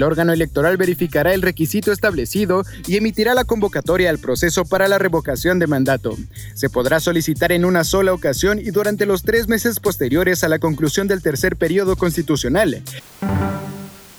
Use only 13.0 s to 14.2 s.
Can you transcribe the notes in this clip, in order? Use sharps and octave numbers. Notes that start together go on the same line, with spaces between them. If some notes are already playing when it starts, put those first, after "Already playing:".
G3
G2
D3
G3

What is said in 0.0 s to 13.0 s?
órgano electoral verificará el requisito establecido y emitirá la convocatoria al proceso para la revocación de mandato. Se podrá solicitar en una sola ocasión y durante los tres meses posteriores a la conclusión del tercer periodo constitucional.